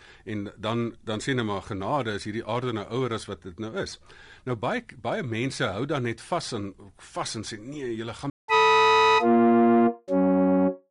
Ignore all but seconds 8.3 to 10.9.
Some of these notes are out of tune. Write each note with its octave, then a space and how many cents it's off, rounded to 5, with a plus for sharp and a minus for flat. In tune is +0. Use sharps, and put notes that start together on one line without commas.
A4 +0 B5 -10 D#6 +15
A#3 +15 F4 +0
F#3 +25 C#4 +0